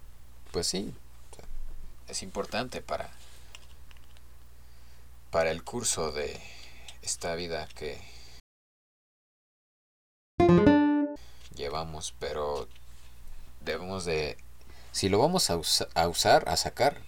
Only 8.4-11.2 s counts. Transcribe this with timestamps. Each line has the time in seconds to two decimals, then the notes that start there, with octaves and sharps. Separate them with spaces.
10.40 F4
10.49 F3
10.58 G#3
10.67 D4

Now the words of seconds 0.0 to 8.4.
pues sí, es importante para para el curso de esta vida que